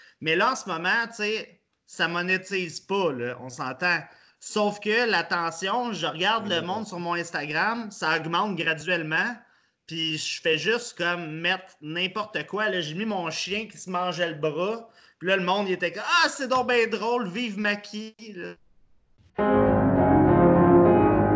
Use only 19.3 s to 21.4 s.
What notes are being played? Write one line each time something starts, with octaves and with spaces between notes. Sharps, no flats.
G#3 C4
G#1
F#2 C#3
F#2
C#3 G#3 D#4 F#4
G#1
G#2 F3 C4 D#4
G#1
F#2 F3 C4 F4
A#2
G#3 D#4 G#4
G#1
D#3 G#3